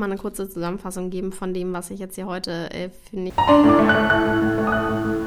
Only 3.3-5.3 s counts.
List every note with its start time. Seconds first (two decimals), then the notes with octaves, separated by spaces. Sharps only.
3.38 A#5
3.47 D4 C6
3.64 A2
3.69 D6
3.79 A3
3.89 F#6
3.95 A3
4.10 A2 F#6
4.26 A2
4.42 A2
4.58 A3
4.67 D#6
4.72 A2 F#6
4.89 A2
5.05 A2